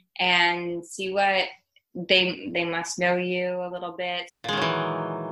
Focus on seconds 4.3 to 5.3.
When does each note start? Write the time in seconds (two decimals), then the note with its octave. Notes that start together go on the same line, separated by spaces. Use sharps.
4.44 A#2
4.49 G#3
4.53 D#3
4.57 F#3
4.62 E3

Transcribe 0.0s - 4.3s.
and see what they they must know you a little bit.